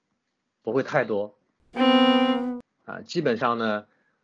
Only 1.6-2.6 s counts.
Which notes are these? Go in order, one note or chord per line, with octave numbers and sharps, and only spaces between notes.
B3 C4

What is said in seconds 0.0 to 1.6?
不会太多